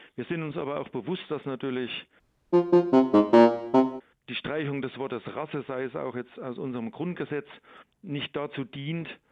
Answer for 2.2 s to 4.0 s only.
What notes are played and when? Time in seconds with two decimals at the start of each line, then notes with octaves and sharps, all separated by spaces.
2.53 F3
2.73 F3
2.93 C3
3.13 G#2
3.33 A#2
3.74 C3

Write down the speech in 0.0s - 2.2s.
Wir sind uns aber auch bewusst, dass natürlich